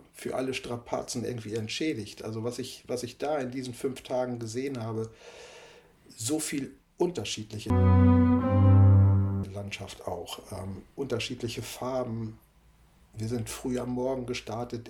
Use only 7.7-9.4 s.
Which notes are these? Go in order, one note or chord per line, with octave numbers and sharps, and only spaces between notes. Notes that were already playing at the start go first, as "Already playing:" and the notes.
Already playing: F#2 B3
G2 C4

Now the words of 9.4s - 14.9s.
Landschaft auch, ähm, unterschiedliche Farben. Wir sind früh am Morgen gestartet